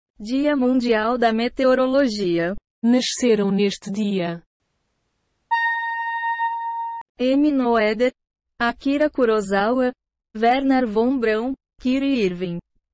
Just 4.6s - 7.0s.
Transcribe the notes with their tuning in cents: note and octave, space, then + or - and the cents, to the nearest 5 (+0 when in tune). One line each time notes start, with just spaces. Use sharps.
A#5 -15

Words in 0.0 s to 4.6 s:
Dia Mundial da Meteorologia. Nasceram neste dia